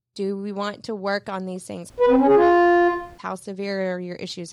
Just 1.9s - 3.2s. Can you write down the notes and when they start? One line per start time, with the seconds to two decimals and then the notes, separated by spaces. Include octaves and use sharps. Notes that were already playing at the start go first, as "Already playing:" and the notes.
2.00 B4
2.09 C4
2.18 C#4
2.27 G#4
2.36 F4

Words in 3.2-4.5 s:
How severe are your issues?